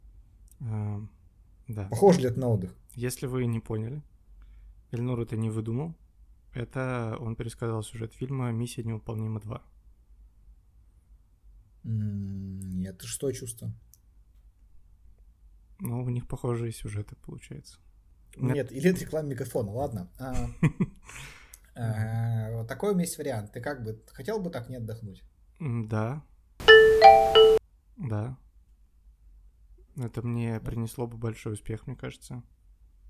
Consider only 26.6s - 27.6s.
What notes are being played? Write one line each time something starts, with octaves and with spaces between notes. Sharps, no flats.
A4 A6
E5 G5
A4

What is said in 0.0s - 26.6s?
А, да. Похоже ли это на отдых? Если вы не поняли, Эльнур это не выдумал, это он пересказал сюжет фильма «Миссия невыполнима 2». Нет, что чувство? Ну, у них похожие сюжеты, получается. Нет, или это реклама мегафона, ладно. А, а, такой у меня есть вариант. Ты как бы хотел бы так не отдохнуть? Да,